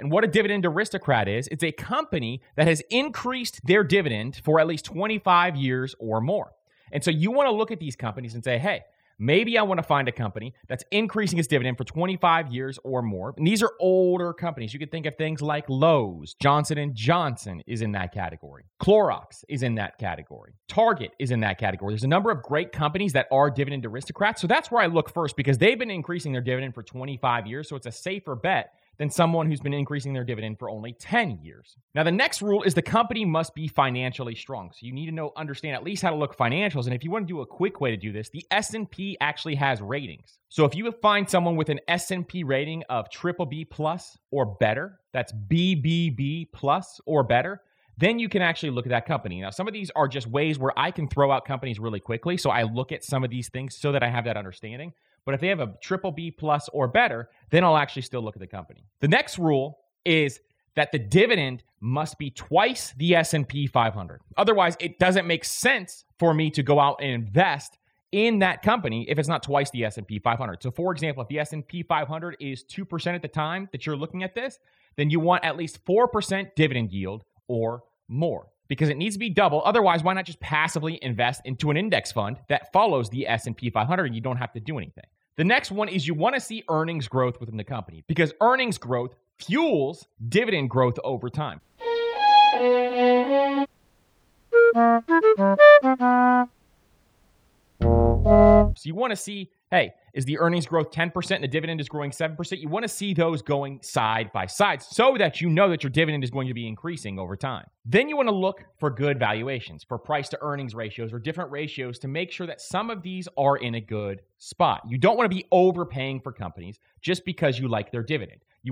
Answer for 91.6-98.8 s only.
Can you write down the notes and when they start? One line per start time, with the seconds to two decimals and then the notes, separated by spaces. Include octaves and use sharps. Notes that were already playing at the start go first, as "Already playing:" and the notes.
91.83 A#4
92.19 G#5
92.58 B3
92.95 B3
93.29 C#4
94.53 A#4
94.74 A#3
95.09 E4
95.22 A4
95.37 G3
95.58 D5
95.83 C4
95.99 B3
97.82 E1 A#2
98.26 G#3 E5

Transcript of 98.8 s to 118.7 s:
So you want to see, hey, is the earnings growth 10% and the dividend is growing 7%? You want to see those going side by side so that you know that your dividend is going to be increasing over time. Then you want to look for good valuations, for price to earnings ratios or different ratios to make sure that some of these are in a good spot. You don't want to be overpaying for companies just because you like their dividend you